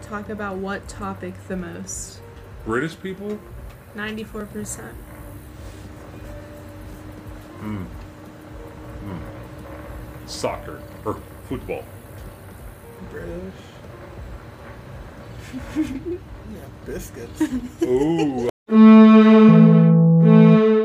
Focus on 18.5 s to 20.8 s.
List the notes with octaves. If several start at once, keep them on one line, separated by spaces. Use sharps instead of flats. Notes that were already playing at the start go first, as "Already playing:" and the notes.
A3
E3
A3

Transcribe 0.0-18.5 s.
talk about what topic the most? British people? 94%. Hmm. Hmm. Soccer or football. British. yeah, biscuits. Ooh,